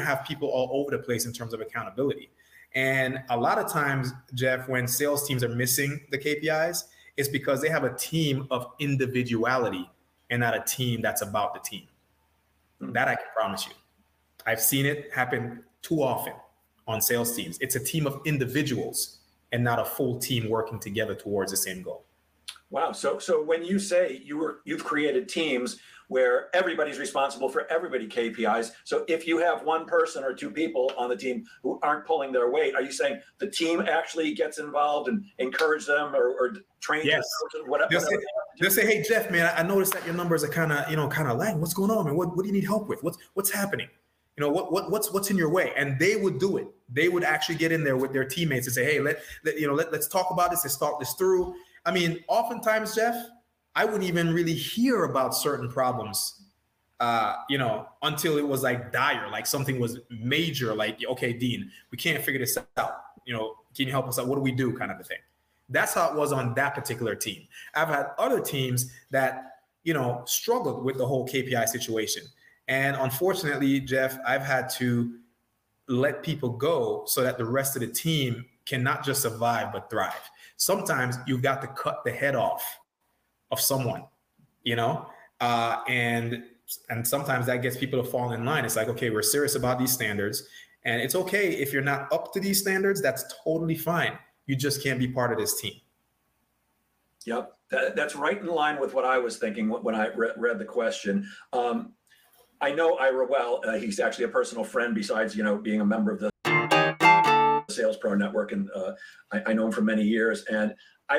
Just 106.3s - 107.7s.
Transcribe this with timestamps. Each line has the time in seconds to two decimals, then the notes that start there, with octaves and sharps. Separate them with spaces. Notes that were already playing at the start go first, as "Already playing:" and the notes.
106.45 A#2 D3 D#3 F4
106.71 E2 D#3 G4 C#5 D#5 G#5
107.00 E3 G3 A#3 F5 A5
107.24 D3 A#3 A4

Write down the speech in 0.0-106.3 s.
have people all over the place in terms of accountability. And a lot of times, Jeff, when sales teams are missing the KPIs, it's because they have a team of individuality and not a team that's about the team. Hmm. That I can promise you. I've seen it happen too often on sales teams. It's a team of individuals and not a full team working together towards the same goal. Wow. So so when you say you were you've created teams where everybody's responsible for everybody KPIs. So if you have one person or two people on the team who aren't pulling their weight, are you saying the team actually gets involved and encourage them or, or train yes. them? Whatever, they'll, say, they'll say, "Hey Jeff, man, I noticed that your numbers are kind of you know kind of lagging. What's going on, man? What, what do you need help with? What's what's happening?" You know what, what what's what's in your way, and they would do it. They would actually get in there with their teammates and say, "Hey, let, let you know, let, let's talk about this. Let's talk this through." I mean, oftentimes, Jeff, I wouldn't even really hear about certain problems, uh, you know, until it was like dire, like something was major, like, okay, Dean, we can't figure this out. You know, can you help us out? What do we do? Kind of a thing. That's how it was on that particular team. I've had other teams that, you know, struggled with the whole KPI situation. And unfortunately, Jeff, I've had to let people go so that the rest of the team can not just survive, but thrive. Sometimes you've got to cut the head off of someone, you know? Uh, and and sometimes that gets people to fall in line. It's like, okay, we're serious about these standards. And it's okay if you're not up to these standards, that's totally fine. You just can't be part of this team. Yep, that, that's right in line with what I was thinking when I re- read the question. Um, I know Ira well. Uh, he's actually a personal friend, besides you know being a member of the